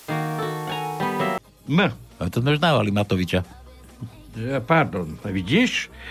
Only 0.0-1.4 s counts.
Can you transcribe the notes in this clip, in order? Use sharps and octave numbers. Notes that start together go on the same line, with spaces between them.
D#3 A#3 F#4
F#4 A4
F#5 G#5 A#5
G3 B3
F#3 A#3 E5